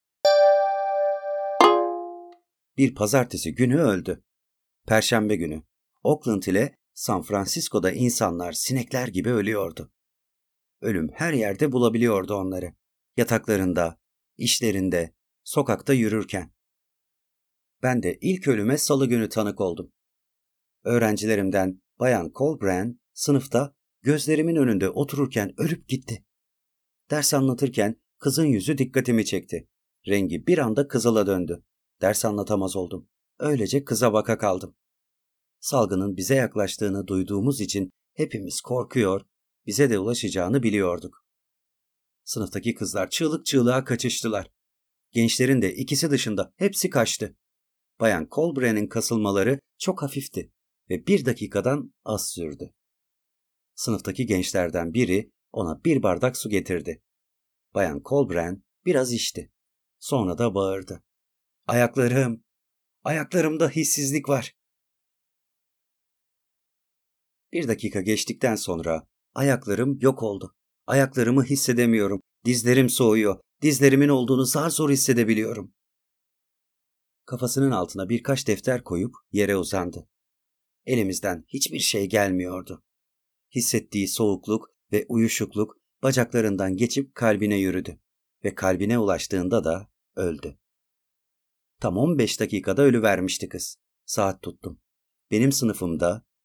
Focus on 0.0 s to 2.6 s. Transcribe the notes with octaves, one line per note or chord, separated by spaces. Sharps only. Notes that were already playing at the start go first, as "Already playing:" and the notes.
D5 G5
F4 G#4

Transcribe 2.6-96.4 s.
bir pazartesi günü öldü. Perşembe günü Oakland ile San Francisco'da insanlar sinekler gibi ölüyordu. Ölüm her yerde bulabiliyordu onları. Yataklarında, işlerinde, sokakta yürürken. Ben de ilk ölüme salı günü tanık oldum. Öğrencilerimden Bayan Colbrand sınıfta gözlerimin önünde otururken ölüp gitti. Ders anlatırken kızın yüzü dikkatimi çekti. Rengi bir anda kızıla döndü. Ders anlatamaz oldum. Öylece kıza baka kaldım. Salgının bize yaklaştığını duyduğumuz için hepimiz korkuyor, bize de ulaşacağını biliyorduk. Sınıftaki kızlar çığlık çığlığa kaçıştılar. Gençlerin de ikisi dışında hepsi kaçtı. Bayan Colbrane'in kasılmaları çok hafifti ve bir dakikadan az sürdü. Sınıftaki gençlerden biri ona bir bardak su getirdi. Bayan Colbrane biraz içti. Sonra da bağırdı. Ayaklarım, ayaklarımda hissizlik var. Bir dakika geçtikten sonra ayaklarım yok oldu. Ayaklarımı hissedemiyorum. Dizlerim soğuyor. Dizlerimin olduğunu zar zor hissedebiliyorum. Kafasının altına birkaç defter koyup yere uzandı. Elimizden hiçbir şey gelmiyordu. Hissettiği soğukluk ve uyuşukluk bacaklarından geçip kalbine yürüdü ve kalbine ulaştığında da öldü. Tam 15 dakikada ölü vermişti kız. Saat tuttum. Benim sınıfımda